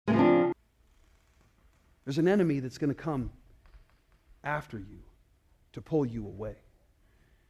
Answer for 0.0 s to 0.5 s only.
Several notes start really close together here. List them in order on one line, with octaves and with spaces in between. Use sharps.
G#3 C#3 F3 C4 D4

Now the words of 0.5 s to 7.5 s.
There's an enemy that's going to come after you to pull you away.